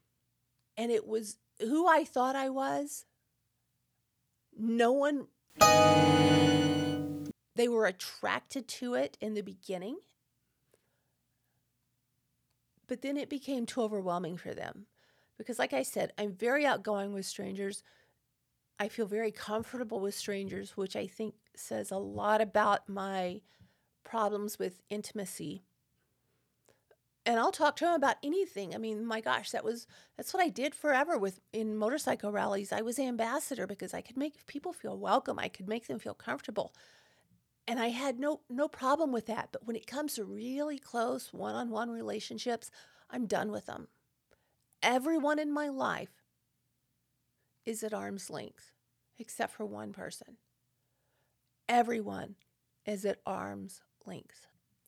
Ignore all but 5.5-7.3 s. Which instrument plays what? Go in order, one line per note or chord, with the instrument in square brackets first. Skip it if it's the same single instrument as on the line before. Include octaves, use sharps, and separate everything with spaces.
[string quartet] G2 B3 F#6 [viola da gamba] D3 D#3 [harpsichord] D#5 [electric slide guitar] G#5